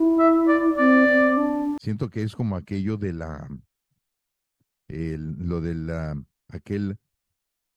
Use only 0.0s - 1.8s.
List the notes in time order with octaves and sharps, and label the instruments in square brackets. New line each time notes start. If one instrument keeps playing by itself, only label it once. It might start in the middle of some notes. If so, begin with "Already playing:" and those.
Already playing: [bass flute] E4
[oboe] E5
D5
[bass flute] C4 [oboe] D5
[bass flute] C4
D4